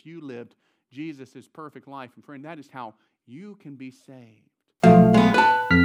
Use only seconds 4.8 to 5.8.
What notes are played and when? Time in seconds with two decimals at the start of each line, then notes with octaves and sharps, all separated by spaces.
4.84 B1 F3 A3 F5
5.14 G#3 B3
5.34 B4 A5 F#6
5.70 F2 F6 B6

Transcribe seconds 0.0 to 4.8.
you lived Jesus' perfect life. And friend, that is how you can be saved.